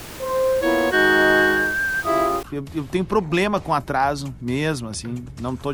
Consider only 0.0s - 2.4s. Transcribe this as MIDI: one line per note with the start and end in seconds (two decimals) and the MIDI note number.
0.21 0.59 72
0.62 0.89 58
0.62 0.89 59
0.62 0.88 64
0.62 0.89 65
0.62 0.90 73
0.92 1.71 51
0.92 1.71 56
0.92 1.71 63
0.92 1.73 66
0.92 2.03 91
2.04 2.38 49
2.04 2.27 64
2.04 2.38 65
2.04 2.38 67
2.04 2.36 87